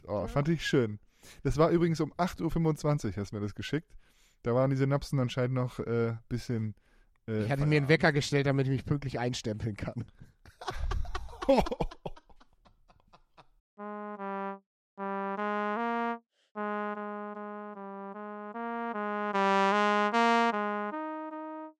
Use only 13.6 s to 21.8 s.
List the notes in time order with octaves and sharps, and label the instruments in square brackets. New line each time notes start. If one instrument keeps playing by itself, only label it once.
[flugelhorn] G#3
G3
G3
G#3
A#3
G#3
G#3
G#3
G3
G#3
A#3
G#3
G3
G#3
A#3
G#3
D#4
D#4